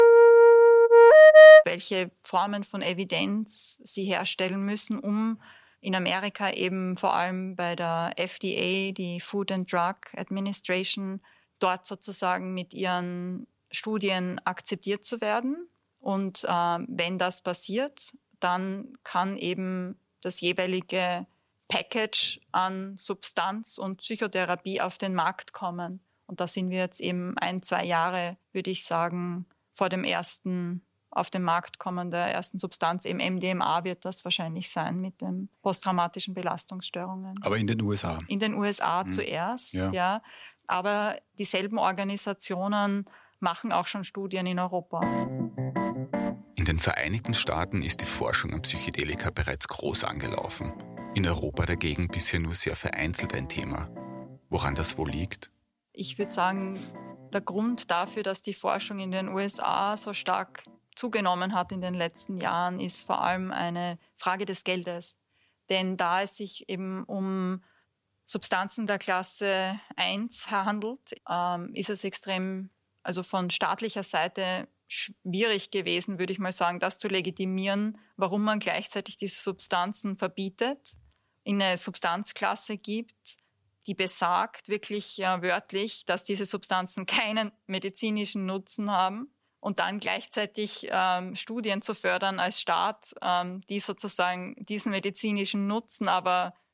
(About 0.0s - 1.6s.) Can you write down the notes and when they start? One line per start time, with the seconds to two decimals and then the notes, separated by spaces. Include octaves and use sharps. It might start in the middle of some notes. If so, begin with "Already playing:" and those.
Already playing: A#4
0.89 A#4
1.11 D#5
1.33 D#5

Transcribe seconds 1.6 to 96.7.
welche Formen von Evidenz sie herstellen müssen, um in Amerika eben vor allem bei der FDA, die Food and Drug Administration, dort sozusagen mit ihren Studien akzeptiert zu werden. Und äh, wenn das passiert, dann kann eben das jeweilige Package an Substanz und Psychotherapie auf den Markt kommen. Und da sind wir jetzt eben ein, zwei Jahre, würde ich sagen, vor dem ersten auf den Markt kommen der ersten Substanz. Im MDMA wird das wahrscheinlich sein mit den posttraumatischen Belastungsstörungen. Aber in den USA? In den USA mhm. zuerst, ja. ja. Aber dieselben Organisationen machen auch schon Studien in Europa. In den Vereinigten Staaten ist die Forschung am Psychedelika bereits groß angelaufen. In Europa dagegen bisher nur sehr vereinzelt ein Thema. Woran das wohl liegt? Ich würde sagen, der Grund dafür, dass die Forschung in den USA so stark zugenommen hat in den letzten Jahren, ist vor allem eine Frage des Geldes. Denn da es sich eben um Substanzen der Klasse 1 handelt, ähm, ist es extrem, also von staatlicher Seite schwierig gewesen, würde ich mal sagen, das zu legitimieren, warum man gleichzeitig diese Substanzen verbietet, in eine Substanzklasse gibt, die besagt wirklich ja, wörtlich, dass diese Substanzen keinen medizinischen Nutzen haben und dann gleichzeitig ähm, Studien zu fördern als Staat, ähm, die sozusagen diesen medizinischen Nutzen aber